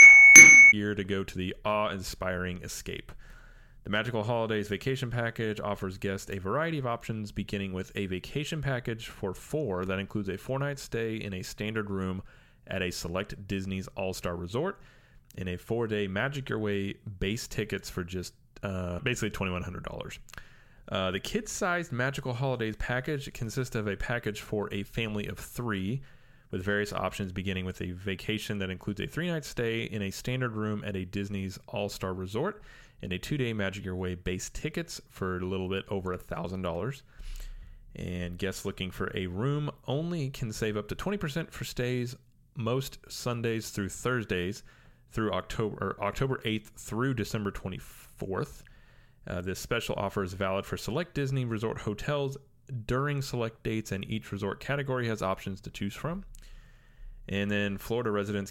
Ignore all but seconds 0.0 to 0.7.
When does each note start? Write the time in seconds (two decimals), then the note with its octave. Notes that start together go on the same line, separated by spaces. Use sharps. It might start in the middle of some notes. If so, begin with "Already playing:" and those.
Already playing: C#7
0.36 C#7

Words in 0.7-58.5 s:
year to go to the awe inspiring escape. The Magical Holidays Vacation Package offers guests a variety of options, beginning with a vacation package for four that includes a four night stay in a standard room at a select Disney's All Star Resort, and a four day Magic Your Way base tickets for just uh, basically $2,100. Uh, the kid sized Magical Holidays package consists of a package for a family of three, with various options beginning with a vacation that includes a three night stay in a standard room at a Disney's All Star Resort and a two day Magic Your Way base tickets for a little bit over a $1,000. And guests looking for a room only can save up to 20% for stays most Sundays through Thursdays through October or October 8th through December 24th. Uh, this special offer is valid for select Disney resort hotels during select dates, and each resort category has options to choose from. And then Florida residents